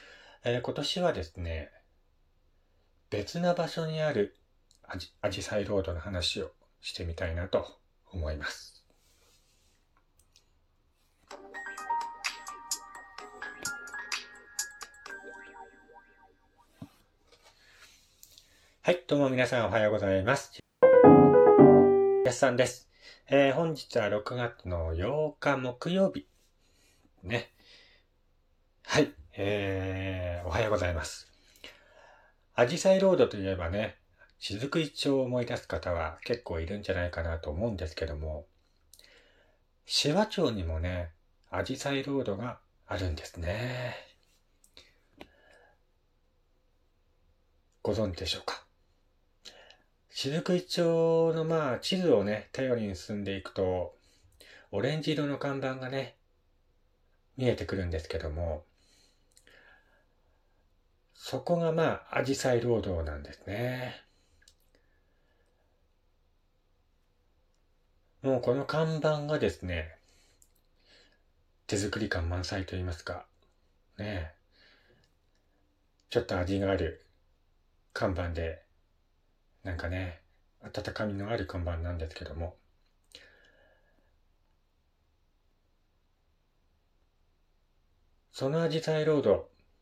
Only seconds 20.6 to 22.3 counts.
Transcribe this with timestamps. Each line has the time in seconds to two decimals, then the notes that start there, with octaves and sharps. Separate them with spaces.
20.83 C5
20.93 B4
21.03 G1 F2 D3 G#4
21.33 B4
21.46 G#4
21.58 G1 G2 D3 G4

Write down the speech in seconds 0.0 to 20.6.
えー、今年はですね、別な場所にあるアジサイロードの話をしてみたいなと思います。はい、どうも皆さんおはようございます。